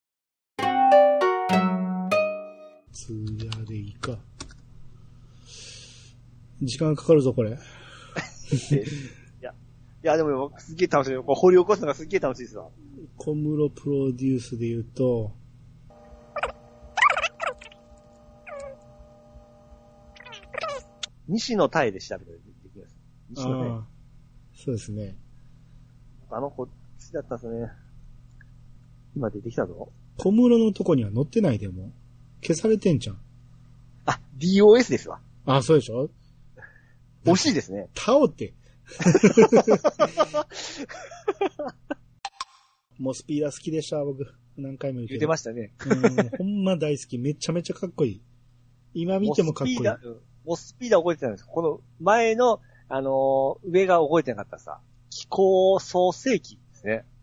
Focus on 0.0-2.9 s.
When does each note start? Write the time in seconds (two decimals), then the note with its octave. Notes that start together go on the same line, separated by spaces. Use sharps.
0.59 C4 F#4
0.92 D5
1.21 F#4 A#4 F#5
1.49 F#3 E5
2.11 D#5